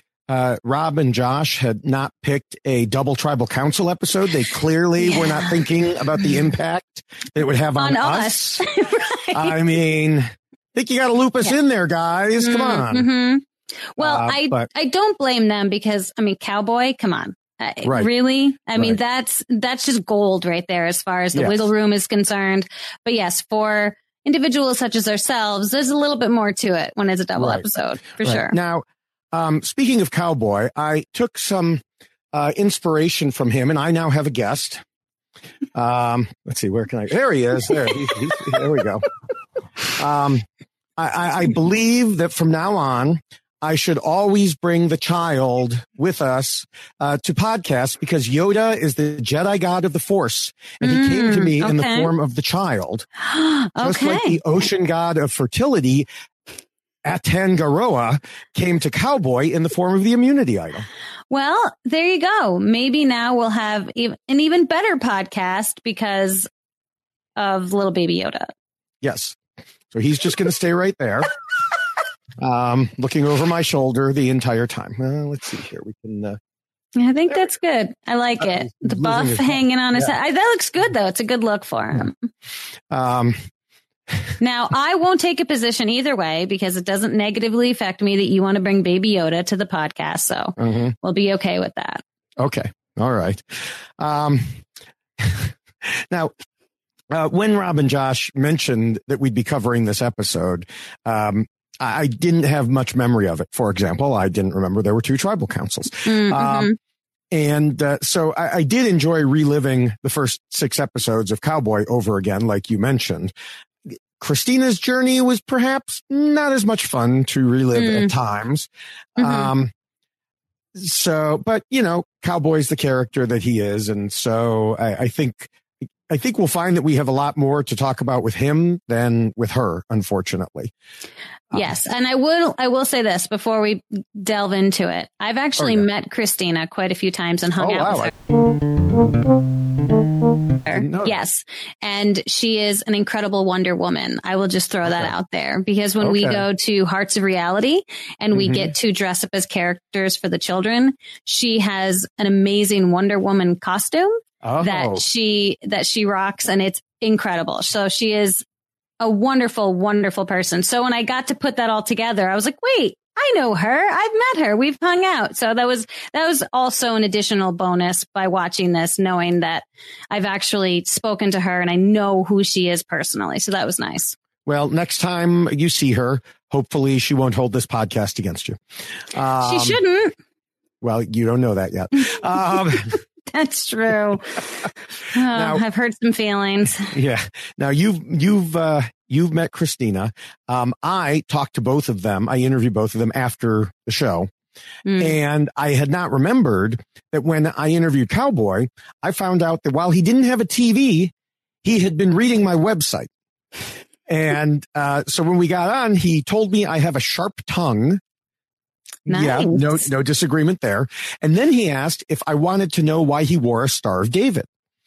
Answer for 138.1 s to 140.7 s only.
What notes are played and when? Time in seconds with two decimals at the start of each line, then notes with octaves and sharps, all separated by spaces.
138.30 D3 A#3
138.46 D3
138.62 D3
138.77 F2
138.89 G2 A#3
139.01 A2
139.14 A#2
139.25 C3 C4
139.78 D3
139.89 D#3 A3
140.21 A#3
140.50 C3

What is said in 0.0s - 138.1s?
uh, Rob and Josh had not picked a double tribal council episode. They clearly were not thinking about the impact that it would have on, On us. us. right. I mean, I think you got to loop us in there, guys. Come on. Mhm. Well, Uh, I but- I don't blame them because I mean, cowboy, come on. Uh, Right. Really? I mean, that's that's just gold right there as far as the Yes. wiggle room is concerned. But yes, for individuals such as ourselves, there's a little bit more to it when it's a double Right. episode for Right. sure. Now, um, speaking of Cowboy, I took some uh, inspiration from him, and I now have a guest. Um, let's see, where can I? There he is. There, he- he- there we go. Um, I, I, I believe that from now on, I should always bring the child with us uh, to podcasts because Yoda is the Jedi God of the Force, and he came to Mm, me in the form of the child. Just okay. like the ocean god of fertility, Atangaroa came to Cowboy in the form of the immunity idol. well, there you go. Maybe now we'll have an even better podcast because of little baby Yoda. Yes. So he's just going to stay right there, um, looking over my shoulder the entire time. Well, let's see here. We can. Uh, I think that's good. I like Uh, it. The buff hanging on his yeah. head. That looks good though. It's a good look for him. um, Now, I won't take a position either way because it doesn't negatively affect me that you want to bring Baby Yoda to the podcast. So mhm. we'll be okay with that. Okay. All right. Um, now, uh, when Rob and Josh mentioned that we'd be covering this episode, um, I didn't have much memory of it. For example, I didn't remember there were two tribal councils. Mm, Um, mhm. And uh, so I, I did enjoy reliving the first six episodes of Cowboy over again, like you mentioned. Christina's journey was perhaps not as much fun to relive Mm. at times. Mhm. Um, so, but you know, Cowboy's the character that he is. And so I, I think, I think we'll find that we have a lot more to talk about with him than with her, unfortunately. Um, yes. And I will, I will say this before we delve into it. I've actually Oh, met Christina quite a few times and hung Oh, out wow, with